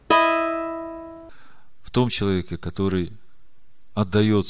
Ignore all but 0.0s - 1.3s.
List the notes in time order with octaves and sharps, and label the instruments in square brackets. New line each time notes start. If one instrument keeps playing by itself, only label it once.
[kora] E4 D#5 E5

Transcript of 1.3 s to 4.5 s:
В том человеке, который отдает